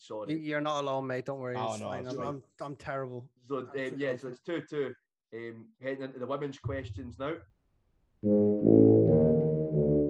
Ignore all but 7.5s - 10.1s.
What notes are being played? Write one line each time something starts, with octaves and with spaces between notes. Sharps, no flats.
G#2
A1
D#2
D#3
D2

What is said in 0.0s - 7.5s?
Sorry, you're not alone, mate. Don't worry. Oh, no, I'm, right. I'm, I'm terrible. So um, yeah, so it's two two. Um, heading into the women's questions now.